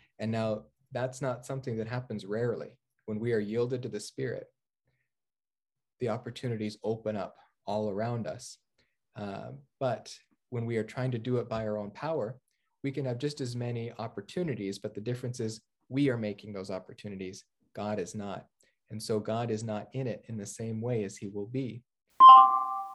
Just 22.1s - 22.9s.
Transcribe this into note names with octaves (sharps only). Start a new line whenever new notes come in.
C6
G5
D6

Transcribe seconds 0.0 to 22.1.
And now that's not something that happens rarely. When we are yielded to the Spirit, the opportunities open up all around us. Um, but when we are trying to do it by our own power, we can have just as many opportunities, but the difference is we are making those opportunities. God is not. And so God is not in it in the same way as he will be